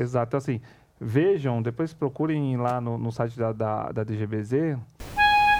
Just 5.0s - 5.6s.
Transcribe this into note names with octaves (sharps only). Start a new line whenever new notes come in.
G#5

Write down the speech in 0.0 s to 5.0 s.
Exato. Então, assim, vejam, depois procurem lá no, no site da, da, da DGBZ